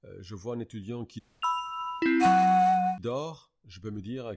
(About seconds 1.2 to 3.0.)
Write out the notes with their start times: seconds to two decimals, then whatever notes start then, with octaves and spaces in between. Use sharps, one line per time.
1.42 B5 E6 F7
2.02 C4 E4
2.21 F#3 F#5 D#7